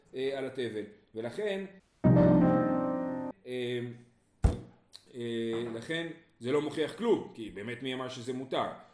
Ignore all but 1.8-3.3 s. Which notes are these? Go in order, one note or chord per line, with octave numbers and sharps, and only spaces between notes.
C2 C3 F3 A#3 C#4 D#4
D4
C4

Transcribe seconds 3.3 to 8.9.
אה, אה, לכן זה לא מוכיח כלום, כי באמת מי אמר שזה מותר.